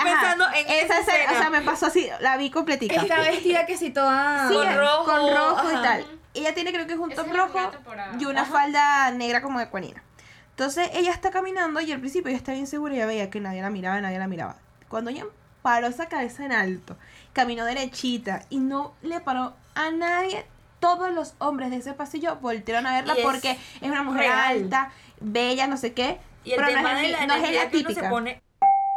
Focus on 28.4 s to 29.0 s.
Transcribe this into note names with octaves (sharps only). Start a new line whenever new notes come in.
G5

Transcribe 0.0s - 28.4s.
estoy pensando en esa escena, escena. O sea, me pasó así, la vi completica. Está vestida que si toda... Sí, Con rojo, con rojo y ajá. tal. Ella tiene creo que es un Esa top rojo y una Ajá. falda negra como de cuanina. Entonces ella está caminando y al principio ella está bien segura y ella veía que nadie la miraba, nadie la miraba. Cuando ella paró esa cabeza en alto, caminó derechita y no le paró a nadie, todos los hombres de ese pasillo voltearon a verla Y porque es una mujer real. alta, bella, no sé qué. Y el pero tema no es, de la no es la que uno se pone